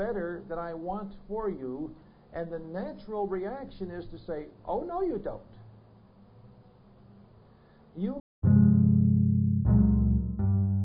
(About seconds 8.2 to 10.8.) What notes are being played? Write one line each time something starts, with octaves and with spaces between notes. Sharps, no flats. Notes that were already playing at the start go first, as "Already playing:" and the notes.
G2 C3 F3 G#3
C#2 A#2 F#3 G#3
G2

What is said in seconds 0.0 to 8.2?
better that I want for you, and the natural reaction is to say, Oh, no, you don't. You